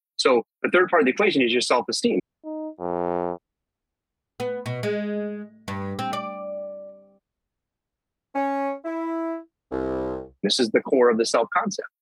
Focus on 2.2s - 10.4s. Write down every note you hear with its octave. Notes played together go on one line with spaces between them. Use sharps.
D#4
F2
B3
B2
G#3
G2
C4
D5
C#4
E4
C2